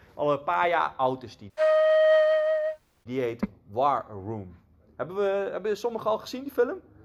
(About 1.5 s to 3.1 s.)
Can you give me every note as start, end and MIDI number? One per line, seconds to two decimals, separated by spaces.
1.58 2.67 75